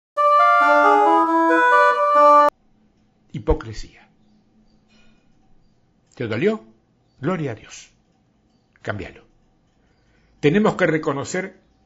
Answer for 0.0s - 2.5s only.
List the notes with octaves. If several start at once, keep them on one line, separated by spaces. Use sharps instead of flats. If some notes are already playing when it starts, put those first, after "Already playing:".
D5
F5
D4
G#4
E4
E4
B4
D5
D5
D4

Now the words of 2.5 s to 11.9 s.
Hipocresía. ¿Te dolió? Gloria a Dios. Cámbialo. Tenemos que reconocer